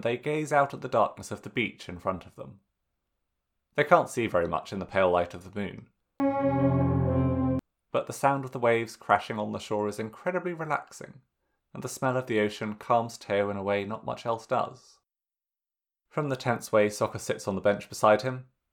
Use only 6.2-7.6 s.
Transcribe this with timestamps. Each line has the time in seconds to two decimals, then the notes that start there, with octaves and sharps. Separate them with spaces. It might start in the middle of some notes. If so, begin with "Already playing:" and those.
Already playing: C#4
6.39 F2 C3
7.07 C4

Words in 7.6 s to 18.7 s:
but the sound of the waves crashing on the shore is incredibly relaxing, and the smell of the ocean calms Teo in a way not much else does. From the tense way Sokka sits on the bench beside him,